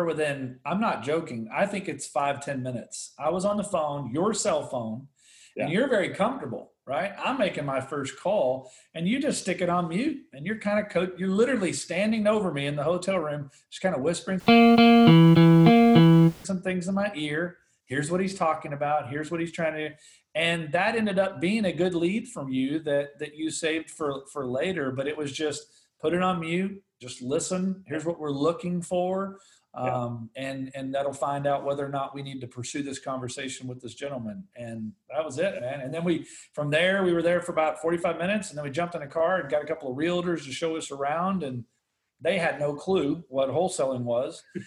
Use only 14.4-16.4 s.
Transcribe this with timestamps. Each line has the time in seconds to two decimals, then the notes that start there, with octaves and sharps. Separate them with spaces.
14.48 A#3
14.78 A#3
15.07 E3
15.36 E3
15.66 A#3
15.95 E3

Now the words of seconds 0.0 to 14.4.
Within, I'm not joking. I think it's five ten minutes. I was on the phone, your cell phone, yeah. and you're very comfortable right? I'm making my first call and you just stick it on mute and you're kind of, co- you're literally standing over me in the hotel room, just kind of whispering